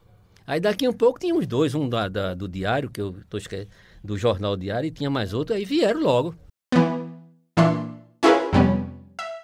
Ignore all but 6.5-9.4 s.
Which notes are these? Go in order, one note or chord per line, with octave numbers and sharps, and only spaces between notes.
E3 B3
A#2 E3 D4 E5 C6
C#4 E4 F4 G#4 A#4 B4
F2 C3 G3 B3 C#4
E5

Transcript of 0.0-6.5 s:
Aí daqui um pouco tinha uns dois, um da, da- do diário, que eu tô esquecendo, do jornal diário, e tinha mais outro, aí vieram logo.